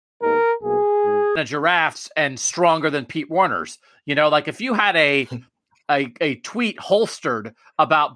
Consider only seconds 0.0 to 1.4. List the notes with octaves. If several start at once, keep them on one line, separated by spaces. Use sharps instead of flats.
D#2 D#3 G#3 B3 A#4
B1 B2 A#3 G#4
G#2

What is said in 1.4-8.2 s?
a giraffe's and stronger than Pete Werner's. You know, like if you had a a, a tweet holstered about